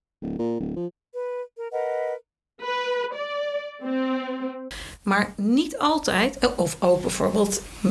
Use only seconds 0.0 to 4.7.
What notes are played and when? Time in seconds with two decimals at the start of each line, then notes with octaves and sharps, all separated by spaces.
0.22 D1
0.39 A#2
0.60 D1
0.76 F3
1.12 B4
1.56 A#4
1.72 A#4 B4 D#5 F#5
2.63 B4
3.15 D5
3.84 C4